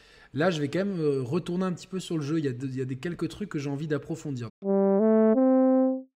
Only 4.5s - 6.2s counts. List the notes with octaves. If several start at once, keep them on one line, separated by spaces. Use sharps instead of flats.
G3
A3
C4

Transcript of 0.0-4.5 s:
là, je vais quand même retourner un petit peu sur le jeu. Il y a, il y a des quelques trucs que j'ai envie d'approfondir.